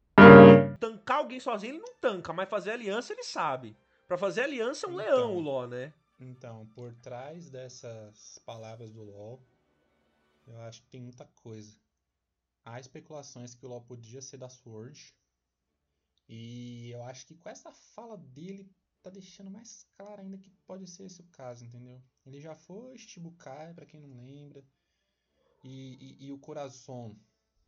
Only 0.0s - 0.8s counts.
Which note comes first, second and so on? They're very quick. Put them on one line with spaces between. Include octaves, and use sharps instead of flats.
G2 A#3 C#3